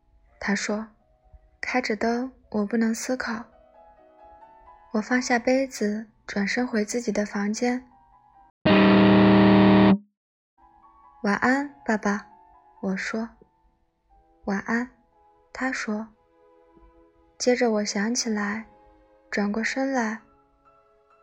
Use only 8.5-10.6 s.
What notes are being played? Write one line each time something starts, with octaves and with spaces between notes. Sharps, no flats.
G3 D#4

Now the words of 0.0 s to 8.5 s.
他说，开着灯，我不能思考。我放下杯子。转身回自己的房间。